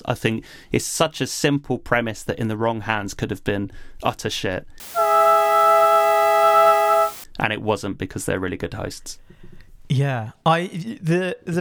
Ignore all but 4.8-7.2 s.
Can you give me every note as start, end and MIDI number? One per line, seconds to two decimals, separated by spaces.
4.97 7.05 68
4.97 7.05 76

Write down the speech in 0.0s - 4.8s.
I think it's such a simple premise that in the wrong hands could have been utter shit,